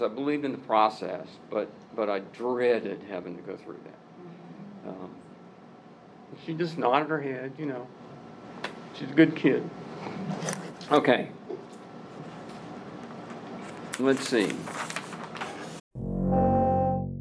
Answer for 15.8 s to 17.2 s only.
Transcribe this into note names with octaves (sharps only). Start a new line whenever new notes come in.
F#1
C4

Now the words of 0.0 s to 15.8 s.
I believed in the process. But, but I dreaded having to go through that. Um, she just nodded her head, you know. She's a good kid. Okay. Let's see.